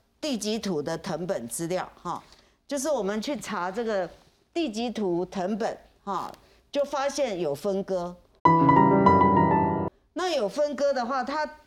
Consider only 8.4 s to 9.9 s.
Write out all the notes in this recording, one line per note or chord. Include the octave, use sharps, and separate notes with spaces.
E3 B5
C#3
B5
G3 A#5
G3
F#2 B5
G3 B5
E3 A#5
G3 A5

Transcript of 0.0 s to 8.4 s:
地籍图的藤本资料哈，就是我们去查这个地籍图藤本哈，就发现有分割。